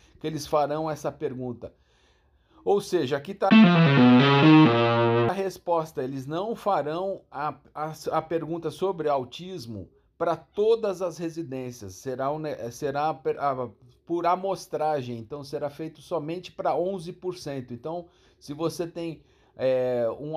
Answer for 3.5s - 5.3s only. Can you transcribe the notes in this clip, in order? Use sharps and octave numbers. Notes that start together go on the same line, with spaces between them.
A3
F3
E3
C#3
B2
C#3
D#3
A#2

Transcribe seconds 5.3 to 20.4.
a resposta: eles não farão a, a, a pergunta sobre autismo para todas as residências, será, será por amostragem, então será feito somente para 11%. Então, se você tem é, um